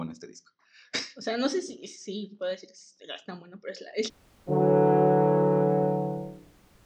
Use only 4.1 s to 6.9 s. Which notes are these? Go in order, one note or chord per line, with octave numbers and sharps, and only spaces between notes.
D3 E3 F#3